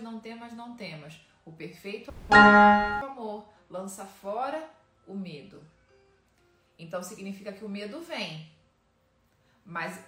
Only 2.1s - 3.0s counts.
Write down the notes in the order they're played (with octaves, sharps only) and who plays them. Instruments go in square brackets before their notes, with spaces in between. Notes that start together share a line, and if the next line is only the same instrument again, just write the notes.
[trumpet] G#3 [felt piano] G#5 F6 A#6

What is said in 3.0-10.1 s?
amor lança fora o medo. Então significa que o medo vem. Mas